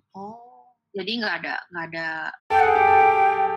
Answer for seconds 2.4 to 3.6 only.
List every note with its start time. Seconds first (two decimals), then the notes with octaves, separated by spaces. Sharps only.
2.50 A4 G5
2.59 F#5
2.63 G#4
2.67 G5
2.75 G4
2.87 A4
3.00 G4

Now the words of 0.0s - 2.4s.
Oh. Jadi nggak ada nggak ada